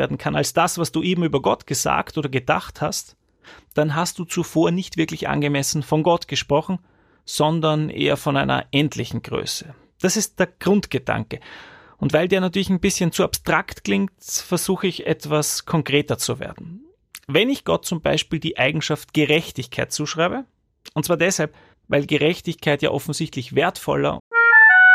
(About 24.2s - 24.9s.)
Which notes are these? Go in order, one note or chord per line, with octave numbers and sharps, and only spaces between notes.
A#4
A5
F#5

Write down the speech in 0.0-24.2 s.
werden kann als das, was du eben über Gott gesagt oder gedacht hast, dann hast du zuvor nicht wirklich angemessen von Gott gesprochen, sondern eher von einer endlichen Größe. Das ist der Grundgedanke. Und weil der natürlich ein bisschen zu abstrakt klingt, versuche ich etwas konkreter zu werden. Wenn ich Gott zum Beispiel die Eigenschaft Gerechtigkeit zuschreibe, und zwar deshalb, weil Gerechtigkeit ja offensichtlich wertvoller